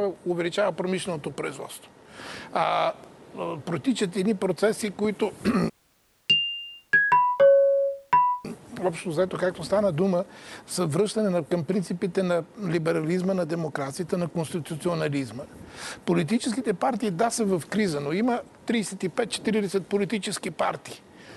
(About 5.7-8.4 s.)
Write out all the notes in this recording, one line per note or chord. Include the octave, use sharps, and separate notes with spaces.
F7
G#6
B5
C#5
B5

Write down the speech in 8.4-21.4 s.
общо взето, както стана дума, са връщане към принципите на либерализма, на демокрацията, на конституционализма. Политическите партии да са в криза, но има 35-40 политически партии.